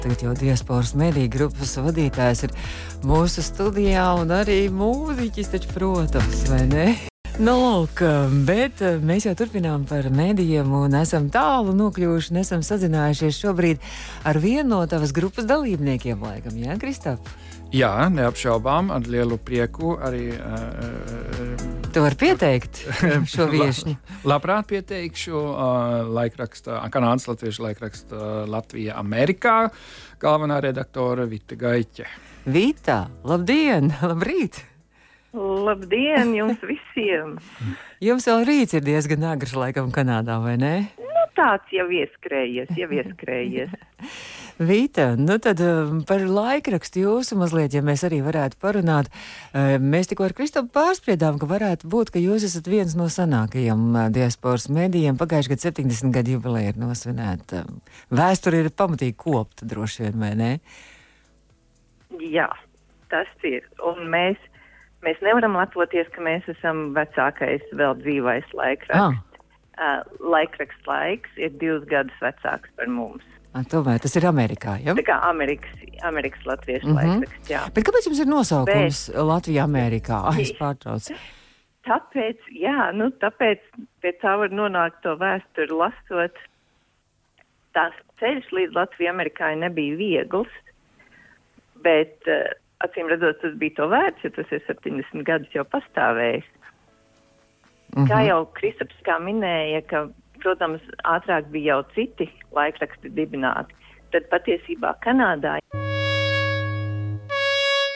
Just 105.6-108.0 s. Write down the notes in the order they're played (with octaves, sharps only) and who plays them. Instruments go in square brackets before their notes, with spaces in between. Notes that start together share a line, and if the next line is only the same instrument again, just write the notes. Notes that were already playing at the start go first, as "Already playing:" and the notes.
[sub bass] G#2 [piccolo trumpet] C#5
[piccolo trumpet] C#5